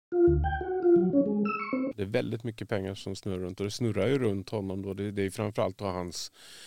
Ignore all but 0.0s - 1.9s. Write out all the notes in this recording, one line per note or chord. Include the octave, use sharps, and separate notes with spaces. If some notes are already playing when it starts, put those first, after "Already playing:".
F4
D2
G5
F#4
F4
F#3
C#4
G#3
E6
C#6
C4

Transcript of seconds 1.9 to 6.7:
Det är väldigt mycket pengar som snurrar runt och det snurrar ju runt honom. Då. Det, det är framförallt då hans